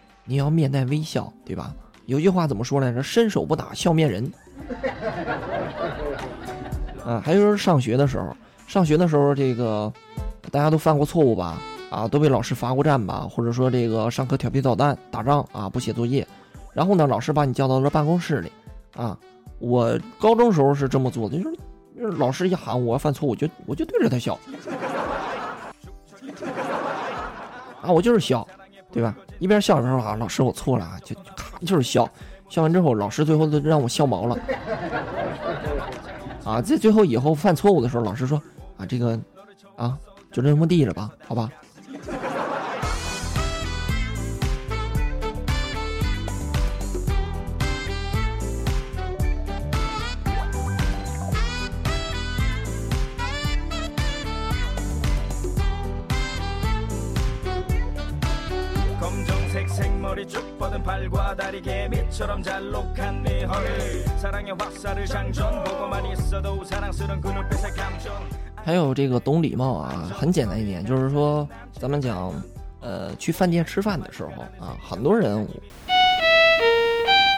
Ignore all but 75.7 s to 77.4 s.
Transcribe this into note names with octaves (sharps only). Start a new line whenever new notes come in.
F#5
E5
A#4
G5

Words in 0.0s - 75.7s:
你要面带微笑，对吧？有句话怎么说来着？伸手不打笑面人。啊，还有就是上学的时候，上学的时候，这个大家都犯过错误吧？啊，都被老师罚过站吧？或者说这个上课调皮捣蛋、打仗啊，不写作业，然后呢，老师把你叫到了办公室里。啊，我高中时候是这么做的，就是老师一喊我要犯错误，就我就对着他笑。啊，我就是笑。对吧？一边笑一边说啊，老师我错了啊，就咔就是笑，笑完之后老师最后都让我笑毛了，啊，在最后以后犯错误的时候，老师说啊这个啊就这么地了吧，好吧。还有这个懂礼貌啊，很简单一点，就是说，咱们讲，呃，去饭店吃饭的时候啊，很多人，